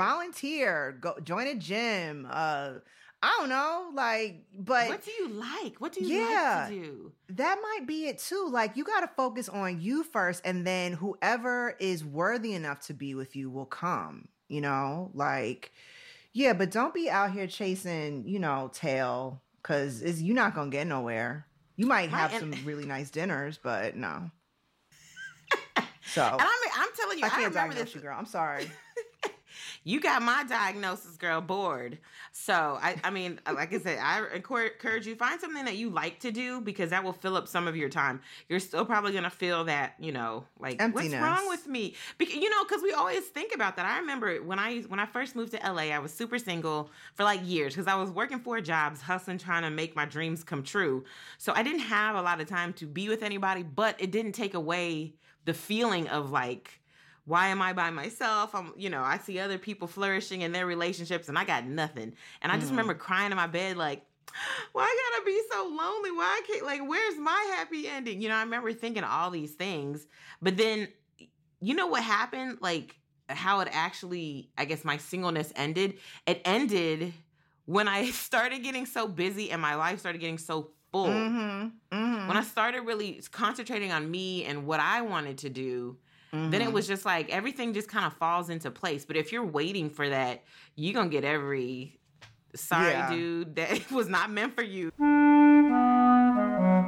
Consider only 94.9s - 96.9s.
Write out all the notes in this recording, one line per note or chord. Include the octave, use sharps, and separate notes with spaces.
D4
B3
G#3
F#3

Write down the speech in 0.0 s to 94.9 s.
volunteer, go join a gym. Uh, I don't know, like, but what do you like? What do you yeah, like to do? That might be it too. Like, you got to focus on you first, and then whoever is worthy enough to be with you will come. You know, like, yeah, but don't be out here chasing, you know, tail because you're not gonna get nowhere. You might have right, some really nice dinners, but no. So, and I mean, I'm telling you, I, can't I remember this. You, girl. I'm sorry. You got my diagnosis, girl, bored. So I, I mean, like I said, I encourage you find something that you like to do because that will fill up some of your time. You're still probably gonna feel that, you know, like Emptiness. what's wrong with me? Because you know, because we always think about that. I remember when I when I first moved to LA, I was super single for like years because I was working four jobs, hustling, trying to make my dreams come true. So I didn't have a lot of time to be with anybody, but it didn't take away the feeling of like why am I by myself? I'm, you know, I see other people flourishing in their relationships and I got nothing. And I just mm-hmm. remember crying in my bed like, why I gotta be so lonely? Why I can't like where's my happy ending? You know, I remember thinking all these things. But then you know what happened? Like how it actually, I guess my singleness ended. It ended when I started getting so busy and my life started getting so full. Mm-hmm. Mm-hmm. When I started really concentrating on me and what I wanted to do, mm-hmm. then it was just like everything just kind of falls into place. But if you're waiting for that, you're gonna get every sorry yeah. dude that was not meant for you.